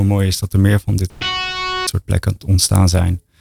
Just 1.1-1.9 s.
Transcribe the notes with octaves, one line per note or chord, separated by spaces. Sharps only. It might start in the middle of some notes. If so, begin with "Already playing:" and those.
F#4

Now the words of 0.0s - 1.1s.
mooi is dat er meer van dit